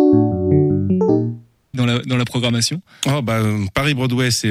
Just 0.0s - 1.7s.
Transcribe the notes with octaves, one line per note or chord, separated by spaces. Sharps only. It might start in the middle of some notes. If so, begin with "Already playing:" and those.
Already playing: D4 F#4
A2
F#2
D3
G2
F#3
A4
A#2 D#4 G4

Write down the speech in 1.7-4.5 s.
dans la dans la programmation. Oh, bah, Paris Broadway, c'est